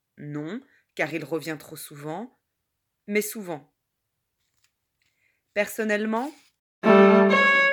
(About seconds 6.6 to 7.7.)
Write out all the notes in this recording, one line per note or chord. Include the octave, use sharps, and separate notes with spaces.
G3 A3
C#5